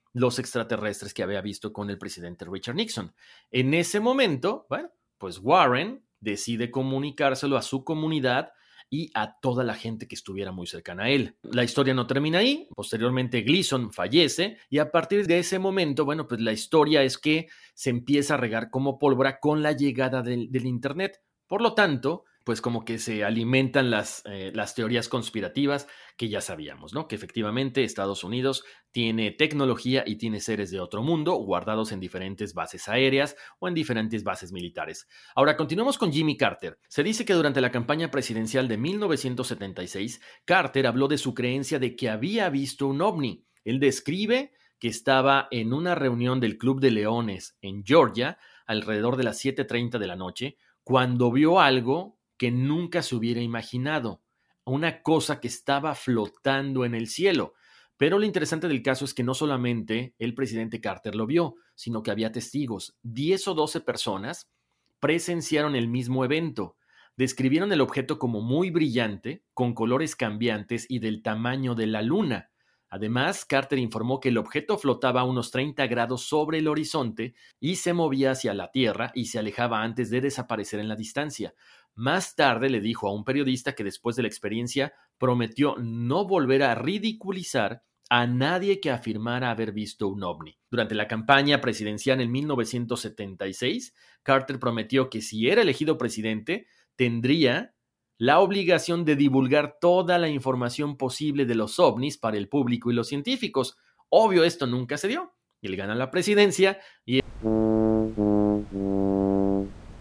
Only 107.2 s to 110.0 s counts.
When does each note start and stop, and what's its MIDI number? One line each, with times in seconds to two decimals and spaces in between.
107.44 108.08 45
108.18 108.58 44
108.73 109.63 43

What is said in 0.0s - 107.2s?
los extraterrestres que había visto con el presidente Richard Nixon. En ese momento, bueno, pues Warren decide comunicárselo a su comunidad y a toda la gente que estuviera muy cercana a él. La historia no termina ahí, posteriormente Gleason fallece y a partir de ese momento, bueno, pues la historia es que se empieza a regar como pólvora con la llegada del, Internet. Por lo tanto, pues como que se alimentan las, eh, las, teorías conspirativas que ya sabíamos, ¿no? Que efectivamente Estados Unidos tiene tecnología y tiene seres de otro mundo guardados en diferentes bases aéreas o en diferentes bases militares. Ahora, continuamos con Jimmy Carter. Se dice que durante la campaña presidencial de 1976, Carter habló de su creencia de que había visto un ovni. Él describe que estaba en una reunión del Club de Leones en Georgia alrededor de las 7.30 de la noche, cuando vio algo que nunca se hubiera imaginado, una cosa que estaba flotando en el cielo. Pero lo interesante del caso es que no solamente el presidente Carter lo vio, sino que había testigos. 10 o 12 personas presenciaron el mismo evento. Describieron el objeto como muy brillante, con colores cambiantes y del tamaño de la luna. Además, Carter informó que el objeto flotaba a unos 30 grados sobre el horizonte y se movía hacia la Tierra y se alejaba antes de desaparecer en la distancia. Más tarde le dijo a un periodista que después de la experiencia prometió no volver a ridiculizar a nadie que afirmara haber visto un ovni. Durante la campaña presidencial en 1976, Carter prometió que si era elegido presidente, tendría la obligación de divulgar toda la información posible de los ovnis para el público y los científicos. Obvio, esto nunca se dio. Él gana la presidencia y